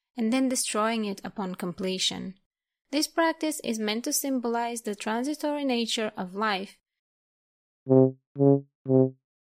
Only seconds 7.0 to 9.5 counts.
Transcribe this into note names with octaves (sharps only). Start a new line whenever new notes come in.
C3
C#3
C3